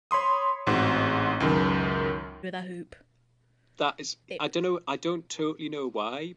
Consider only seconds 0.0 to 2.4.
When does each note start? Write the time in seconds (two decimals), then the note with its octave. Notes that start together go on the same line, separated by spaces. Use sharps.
0.11 C#5 B5 C6 D#6
0.66 A1 G#2 C4 F#4
1.40 C#2 F#2 D#3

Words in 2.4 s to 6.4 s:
with a hoop. That is. It- I don't know. I don't totally know why,